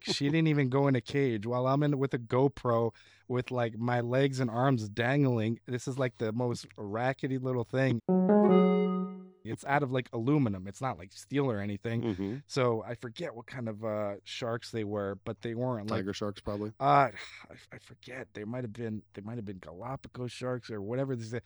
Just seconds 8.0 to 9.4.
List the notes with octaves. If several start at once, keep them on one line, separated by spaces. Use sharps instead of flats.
F#3
G#3
F#4
F#3 G#4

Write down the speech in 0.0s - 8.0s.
she didn't even go in a cage while I'm in with a GoPro with like my legs and arms dangling. This is like the most rackety little thing.